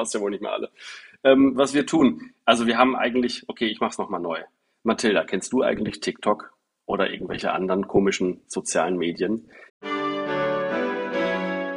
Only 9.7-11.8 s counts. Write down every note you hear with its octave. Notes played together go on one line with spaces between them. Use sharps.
D3 G3 D4 D5
D3 F#3 A3 D4 C#5
G3 B3 E4 B4
F#3 C#4 E4 C#5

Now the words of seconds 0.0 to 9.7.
hast ja wohl nicht mehr alle. Ähm, was wir tun, also wir haben eigentlich, okay, ich mache es nochmal neu. Mathilda, kennst du eigentlich TikTok oder irgendwelche anderen komischen sozialen Medien?